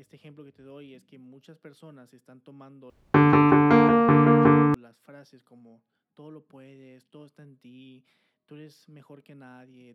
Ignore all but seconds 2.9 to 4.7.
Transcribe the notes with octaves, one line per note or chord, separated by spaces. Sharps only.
D3
D3
D3
A#3
A#3
D3
A#3
D3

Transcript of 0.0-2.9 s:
este ejemplo que te doy es que muchas personas están tomando